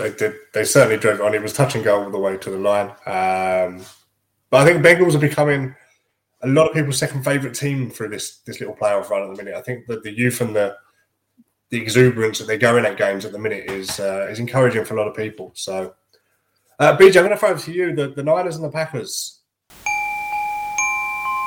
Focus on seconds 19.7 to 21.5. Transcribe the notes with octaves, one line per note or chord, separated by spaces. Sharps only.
G#5 D7
G#5
C6 D7
C6